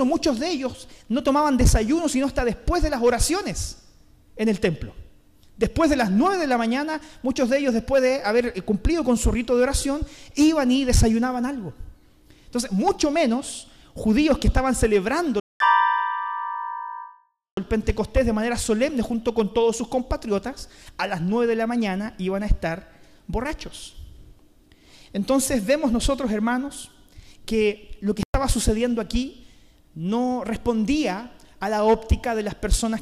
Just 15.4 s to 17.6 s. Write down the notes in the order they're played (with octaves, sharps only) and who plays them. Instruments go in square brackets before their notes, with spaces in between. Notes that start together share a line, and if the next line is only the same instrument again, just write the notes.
[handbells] A#5 B5 D6 G6 A6